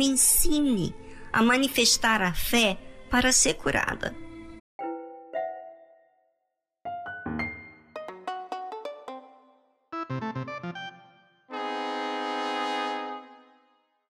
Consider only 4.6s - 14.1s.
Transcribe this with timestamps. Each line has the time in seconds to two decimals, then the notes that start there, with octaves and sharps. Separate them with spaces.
4.79 E4 B4 C5 G5
5.33 C5 E5 F#5
6.85 F5
7.06 F#6
7.26 D#2
7.39 C7
7.96 D#5
8.08 F#3
8.27 F#4
8.52 F#4
8.72 A4
8.85 D5
9.08 C4
9.93 E4
10.10 C3
10.22 A3
10.35 C3
10.48 D5
10.63 F3
10.75 G5
11.51 B3 C4 D#4 G#4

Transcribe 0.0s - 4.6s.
ensine a manifestar a fé para ser curada.